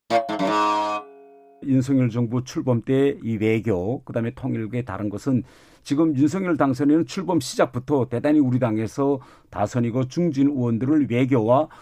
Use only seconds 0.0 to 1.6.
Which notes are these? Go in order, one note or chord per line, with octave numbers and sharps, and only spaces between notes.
A2
G#2
F#2
G#2